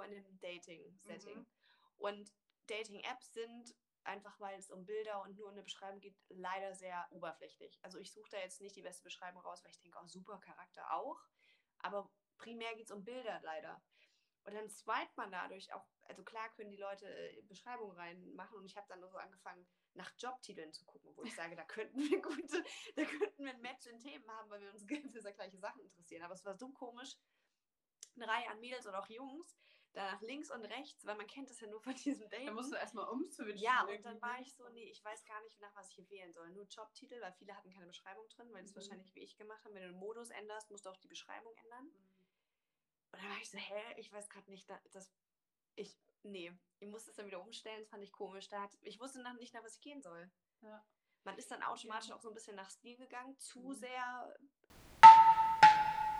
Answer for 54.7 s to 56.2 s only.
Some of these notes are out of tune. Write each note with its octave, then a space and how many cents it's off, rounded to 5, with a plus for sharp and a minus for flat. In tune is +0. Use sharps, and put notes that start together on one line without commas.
A5 +25
A5 -40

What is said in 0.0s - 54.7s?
in dem Dating-Setting. Mhm. Und Dating-Apps sind einfach, weil es um Bilder und nur eine Beschreibung geht, leider sehr oberflächlich. Also ich suche da jetzt nicht die beste Beschreibung raus, weil ich denke, oh, super Charakter auch. Aber primär geht es um Bilder leider. Und dann swipet man dadurch auch, also klar können die Leute äh, Beschreibungen reinmachen und ich habe dann so angefangen, nach Jobtiteln zu gucken, wo ich sage, da könnten wir gute, da könnten wir ein Match in Themen haben, weil wir uns für gleiche Sachen interessieren. Aber es war so komisch, eine Reihe an Mädels oder auch Jungs, da nach links und rechts, weil man kennt das ja nur von diesem Date. Da musst du erstmal umswitchen. Ja, und dann war ich so, nee, ich weiß gar nicht, nach was ich hier wählen soll. Nur Jobtitel, weil viele hatten keine Beschreibung drin, weil mhm. das wahrscheinlich wie ich gemacht haben. Wenn du den Modus änderst, musst du auch die Beschreibung ändern. Mhm. Und dann war ich so, hä, ich weiß gerade nicht, das, ich, nee, ich musste es dann wieder umstellen, das fand ich komisch. Da hat, ich wusste nach, nicht, nach was ich gehen soll. Ja. Man ist dann automatisch ja. auch so ein bisschen nach Stil gegangen, zu mhm. sehr,